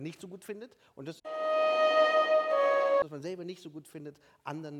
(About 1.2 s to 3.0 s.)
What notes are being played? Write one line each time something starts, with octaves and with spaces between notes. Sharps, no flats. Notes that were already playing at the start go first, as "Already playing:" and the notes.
D#5
C#5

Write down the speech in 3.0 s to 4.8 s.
was man selber nicht so gut findet, anderen